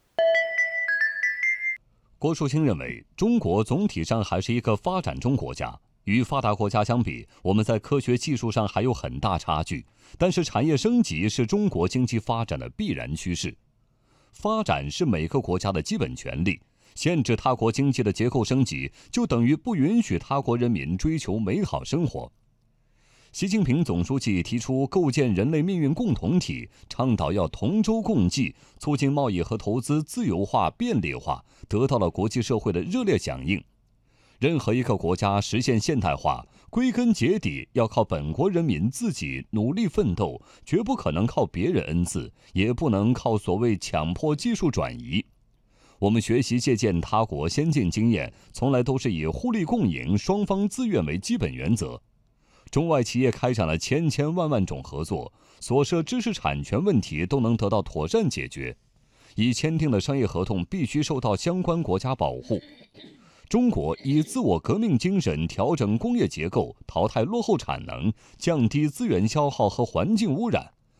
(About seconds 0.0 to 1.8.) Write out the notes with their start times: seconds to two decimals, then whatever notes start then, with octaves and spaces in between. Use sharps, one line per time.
0.19 E5
0.35 B6
0.58 B6
0.88 G#6
1.01 A6
1.23 B6
1.43 C7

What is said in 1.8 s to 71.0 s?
郭树清认为，中国总体上还是一个发展中国家，与发达国家相比，我们在科学技术上还有很大差距，但是产业升级是中国经济发展的必然趋势。发展是每个国家的基本权利，限制他国经济的结构升级，就等于不允许他国人民追求美好生活。习近平总书记提出构建人类命运共同体，倡导要同舟共济，促进贸易和投资自由化便利化，得到了国际社会的热烈响应。任何一个国家实现现代化，归根结底要靠本国人民自己努力奋斗，绝不可能靠别人恩赐，也不能靠所谓强迫技术转移。我们学习借鉴他国先进经验，从来都是以互利共赢、双方自愿为基本原则。中外企业开展了千千万万种合作，所涉知识产权问题都能得到妥善解决。已签订的商业合同必须受到相关国家保护。中国以自我革命精神调整工业结构，淘汰落后产能，降低资源消耗和环境污染，